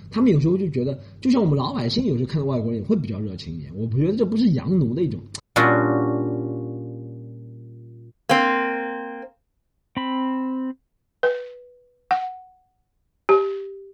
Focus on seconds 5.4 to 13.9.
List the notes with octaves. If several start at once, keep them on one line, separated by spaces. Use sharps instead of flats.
A#2 G3 C#4 D4 F4 F#4
A#3 C4
C4 B5
B4
F#5
G4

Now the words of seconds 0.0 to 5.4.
他们有时候就觉得，就像我们老百姓有时候看到外国人也会比较热情一点。我不觉得这不是洋奴的一种，